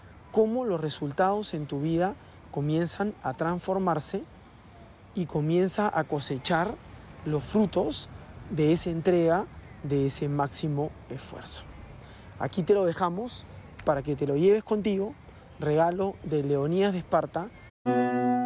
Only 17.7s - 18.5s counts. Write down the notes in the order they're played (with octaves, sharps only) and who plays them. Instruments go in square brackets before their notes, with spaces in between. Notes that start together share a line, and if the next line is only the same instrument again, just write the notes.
[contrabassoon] B2 [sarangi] B3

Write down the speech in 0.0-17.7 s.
cómo los resultados en tu vida comienzan a transformarse y comienza a cosechar los frutos de esa entrega, de ese máximo esfuerzo. Aquí te lo dejamos para que te lo lleves contigo, regalo de Leonías de Esparta